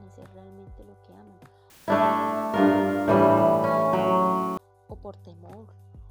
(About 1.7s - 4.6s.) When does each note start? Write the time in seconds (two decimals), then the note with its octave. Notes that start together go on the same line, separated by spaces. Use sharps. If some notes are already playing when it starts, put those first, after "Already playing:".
1.88 A3 D4 E4
2.54 G2 F4 A#4
3.08 A2 E3 G3
3.64 C#4
3.93 F#3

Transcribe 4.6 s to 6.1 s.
o por temor,